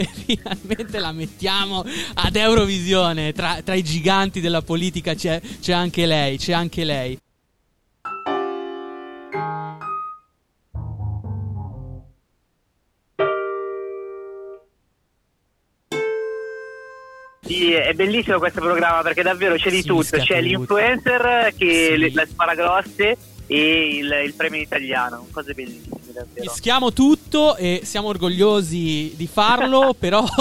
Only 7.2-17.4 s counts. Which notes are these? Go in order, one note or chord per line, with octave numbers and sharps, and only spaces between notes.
E6
C#4 F4 G4 D5 F#5
D#3 G#4 C7
D#6
A#1 D#2 A2 D#3
D#2 G#2
D2 G2 A#2 A3
A#1 F#2 C3 G#3
F#1 A2 C3
G4 A#4 D#5 D6 F6
A4 C5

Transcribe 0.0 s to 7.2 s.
finalmente la mettiamo ad Eurovisione. Tra, tra i giganti della politica c'è, c'è anche lei. C'è anche lei.